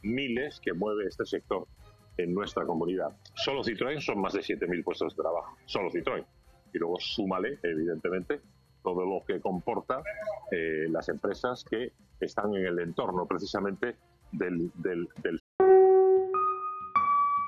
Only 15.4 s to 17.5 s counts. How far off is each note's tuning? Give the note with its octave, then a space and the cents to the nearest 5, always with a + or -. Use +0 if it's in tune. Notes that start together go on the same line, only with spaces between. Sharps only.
F#4 +45
D#6 -5
D6 -40